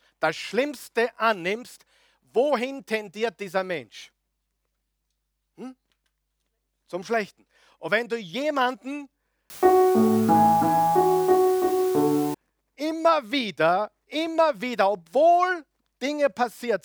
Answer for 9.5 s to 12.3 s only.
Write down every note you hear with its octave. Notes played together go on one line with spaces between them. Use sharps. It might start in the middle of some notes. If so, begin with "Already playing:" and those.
F#4
A2
E3
E3
F#4
F#4
F#4
D3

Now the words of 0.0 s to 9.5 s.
das Schlimmste annimmst, wohin tendiert dieser Mensch? Zum Schlechten. Und wenn du jemanden